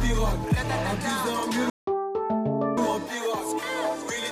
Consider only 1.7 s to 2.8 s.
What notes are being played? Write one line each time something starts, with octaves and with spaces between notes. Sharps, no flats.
G4
A4
A3
C#3
D5